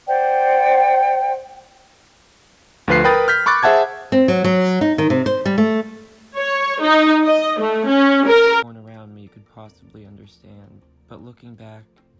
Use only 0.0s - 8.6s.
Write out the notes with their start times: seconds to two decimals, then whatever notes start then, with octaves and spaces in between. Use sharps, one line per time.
0.07 C5 D5 F#5 G5
2.88 D2 F3 F4 B4 F#6 C7
3.04 A#4 B4 G5 B5 D#6 A6
3.28 F6 G6 B6
3.46 B5 C#6 D6 F#6 A6
3.63 G#4 C5 E5 F#5 A5 G#6
4.12 C4
4.28 F#3
4.44 F#3
4.81 D#4
4.98 D#3
5.10 C3
5.26 C5
5.46 G3
5.58 A3
6.36 C#5
6.82 D#4
7.25 D#5
7.60 A3
7.89 C#4
8.28 A#4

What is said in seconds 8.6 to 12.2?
one around me could possibly understand, but looking back,